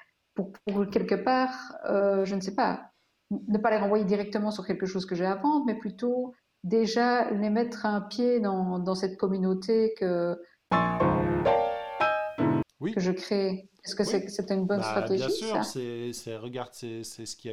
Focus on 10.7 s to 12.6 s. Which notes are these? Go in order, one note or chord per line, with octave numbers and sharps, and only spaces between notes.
A#1 G#5 C6 C#6 E6 A6
D#1 C#2 G#2 F3 C5 C#6
A#4 C#5 D5 F5 G5 A5
D#5 G#5 E6 G6 D#7
G#2 B2 D3 E4